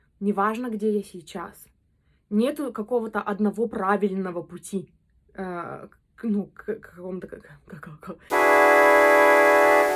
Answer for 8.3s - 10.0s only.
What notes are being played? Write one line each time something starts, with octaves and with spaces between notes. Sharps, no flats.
D4 E4 F#4 G#4 B4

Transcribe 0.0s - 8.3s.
неважно, где я сейчас, нету какого-то одного правильного пути э, ну, к какому-то, к